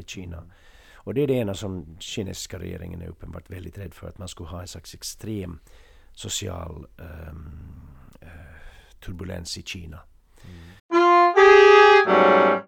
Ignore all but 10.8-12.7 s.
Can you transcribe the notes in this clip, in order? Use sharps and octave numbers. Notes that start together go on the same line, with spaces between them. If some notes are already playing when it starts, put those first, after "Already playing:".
F4
G4 G#4
G#2 B2 F#3 G3 A3 C#4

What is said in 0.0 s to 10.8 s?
i Kina. Och det är det ena som kinesiska regeringen är uppenbart väldigt rädd för, att man skulle ha en slags extrem social um, uh, turbulens i Kina. Mm.